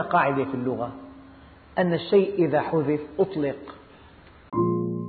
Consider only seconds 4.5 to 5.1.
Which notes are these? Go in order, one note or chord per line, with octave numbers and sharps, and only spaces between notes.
A#2 F3 G#3 C6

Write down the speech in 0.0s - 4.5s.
قاعدة في اللغة أن الشيء إذا حذف أطلق.